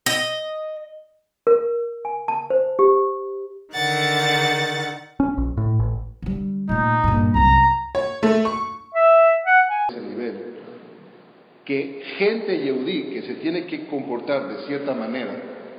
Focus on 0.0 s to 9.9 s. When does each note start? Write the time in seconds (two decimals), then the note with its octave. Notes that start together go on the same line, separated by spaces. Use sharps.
0.06 D#5
1.47 A#4
2.05 G#5
2.28 A5
2.50 C5
2.79 G4
3.74 D3 D#3 F#5 A6
5.20 C#4
5.38 A#1
5.57 A2
5.79 A1
6.22 D3 G3
6.69 A#2 A3 D#4
7.04 G2 A#2
7.34 C2 F#2 A#5
7.95 C#5
8.23 A3
8.45 C#6
8.94 E5
9.45 F#5
9.69 G#5